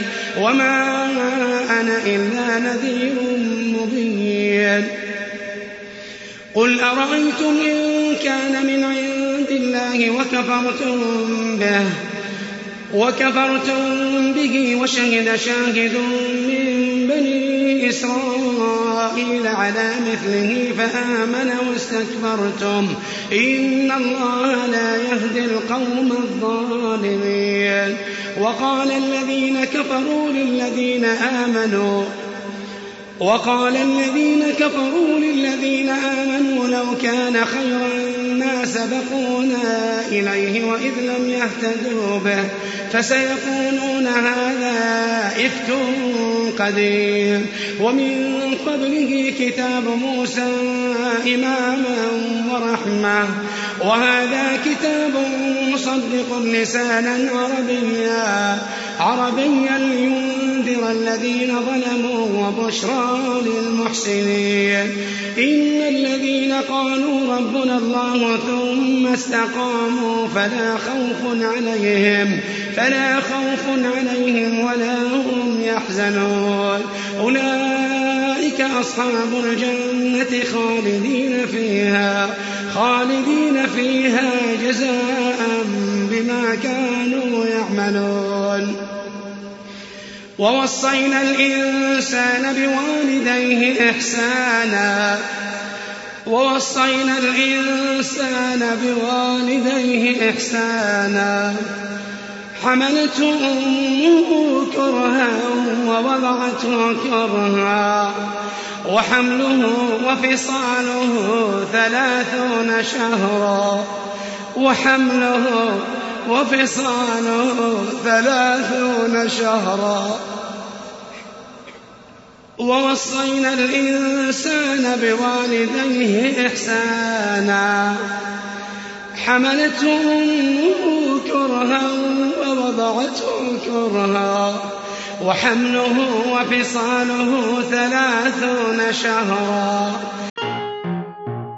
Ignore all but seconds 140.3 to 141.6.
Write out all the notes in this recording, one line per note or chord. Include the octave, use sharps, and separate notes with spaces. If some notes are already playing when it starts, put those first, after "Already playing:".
A#4
A#2 G#4
F3
A#2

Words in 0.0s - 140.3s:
وما أنا إلا نذير مبين. قل أرأيتم إن كان من عند الله وكفرتم به وكفرتم به وشهد شاهد من بني إسرائيل على مثله فآمن واستكبرتم. إن الله لا يهدي القوم الظالمين. وقال الذين كفروا للذين آمنوا وقال الذين كفروا للذين آمنوا لو كان خيرا ما سبقونا إليه وإذ لم يهتدوا به فسيقولون هذا إفك قديم ومن قبله كتاب موسى إماما ورحمة وهذا كتاب مصدق لسانا عربيا عربيا لينذر الذين ظلموا وبشرى للمحسنين. إن الذين قالوا ربنا الله ثم استقاموا فلا خوف عليهم فلا خوف عليهم ولا هم يحزنون. أولئك أصحاب الجنة خالدين فيها خالدين فيها جزاء بما كانوا يعملون. ووصينا الإنسان بوالديه إحسانا. ووصينا الإنسان بوالديه إحسانا. حملته أمه كرها ووضعته كرها وحمله وفصاله ثلاثون شهرا. وحمله وفصاله ثلاثون شهرا. ووصينا الإنسان بوالديه إحسانا. حملته أمه كرها ووضعته كرها وحمله وفصاله ثلاثون شهرا